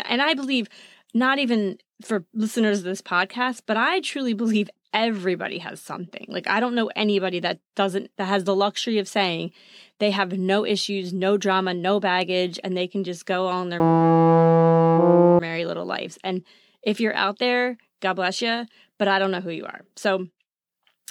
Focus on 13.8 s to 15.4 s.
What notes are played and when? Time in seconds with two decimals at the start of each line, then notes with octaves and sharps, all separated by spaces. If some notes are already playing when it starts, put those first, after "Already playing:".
Already playing: E3
14.98 F3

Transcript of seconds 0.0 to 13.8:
And I believe not even for listeners of this podcast, but I truly believe everybody has something. Like I don't know anybody that doesn't that has the luxury of saying they have no issues, no drama, no baggage and they can just go on their